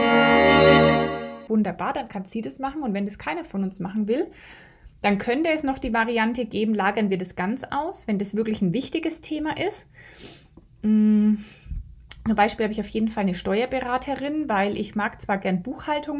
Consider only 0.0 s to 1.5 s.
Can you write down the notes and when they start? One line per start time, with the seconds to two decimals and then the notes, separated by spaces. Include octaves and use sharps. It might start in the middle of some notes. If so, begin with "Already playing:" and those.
Already playing: A#3 C#4
0.09 D#3
0.32 D#2
0.53 D#2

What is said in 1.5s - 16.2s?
Wunderbar, dann kann sie das machen und wenn das keiner von uns machen will, dann könnte es noch die Variante geben, lagern wir das ganz aus, wenn das wirklich ein wichtiges Thema ist. Mmh zum Beispiel habe ich auf jeden Fall eine Steuerberaterin, weil ich mag zwar gern Buchhaltung